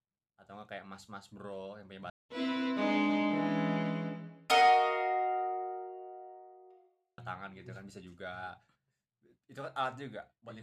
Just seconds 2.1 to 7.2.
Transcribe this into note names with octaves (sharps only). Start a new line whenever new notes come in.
C4 E4 B4
G#3 D4 D#4
E3 G#3 C#4
F#4 A#4 D#5 F5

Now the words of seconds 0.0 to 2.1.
Atau enggak kayak emas-emas bro yang punya Hmm.